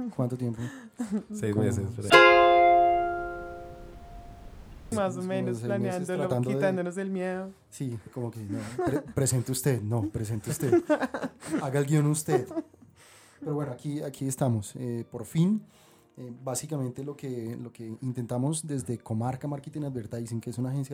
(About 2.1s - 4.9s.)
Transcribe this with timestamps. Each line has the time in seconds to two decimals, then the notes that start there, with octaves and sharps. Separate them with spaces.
2.12 F4 G#4 C5 F5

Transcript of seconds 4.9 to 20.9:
Más o menos seis meses planeándolo, tratando de- quitándonos el miedo. Sí, como que no, pre- presente usted, no, presente usted. Haga el guion usted. Pero bueno, aquí, aquí estamos, eh, por fin. Eh, básicamente lo que, lo que intentamos desde Comarca Marketing Advertising, que es una agencia